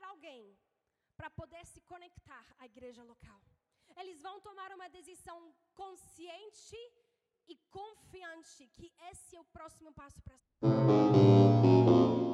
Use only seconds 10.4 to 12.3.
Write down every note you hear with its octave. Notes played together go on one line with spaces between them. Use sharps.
A2 C3
G#2
G2 A#2
F#2
F2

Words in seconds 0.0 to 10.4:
a alguém para poder se conectar à igreja local. Eles vão tomar uma decisão consciente e confiante que esse é o próximo passo para